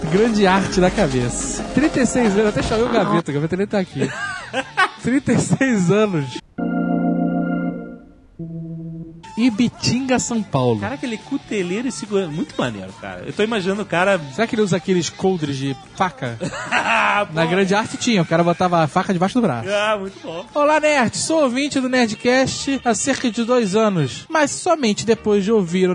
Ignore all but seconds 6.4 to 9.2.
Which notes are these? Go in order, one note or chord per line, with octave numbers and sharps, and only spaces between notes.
F3 A#3 C4 D4 F5
E3